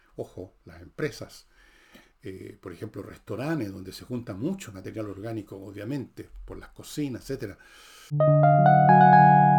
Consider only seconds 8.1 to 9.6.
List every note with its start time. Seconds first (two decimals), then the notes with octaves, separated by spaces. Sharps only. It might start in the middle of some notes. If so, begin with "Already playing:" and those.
Already playing: D3
8.20 D#5
8.28 D3
8.43 F5
8.59 F#3
8.66 F#5
8.89 F#3 G#5
9.01 F#5
9.13 G#5
9.19 D3